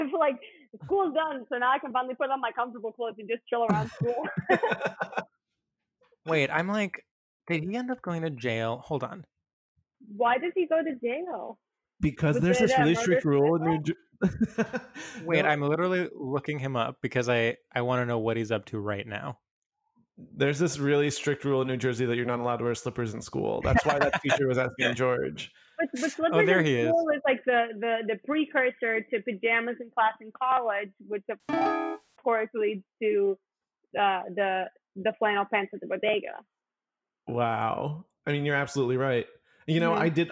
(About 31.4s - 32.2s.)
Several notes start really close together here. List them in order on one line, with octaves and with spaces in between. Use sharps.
D4 E4 F#5 G5 G#4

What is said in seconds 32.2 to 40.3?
course leads to uh, the the flannel pants at the bodega. Wow. I mean, you're absolutely right. You know, Mhm. I did.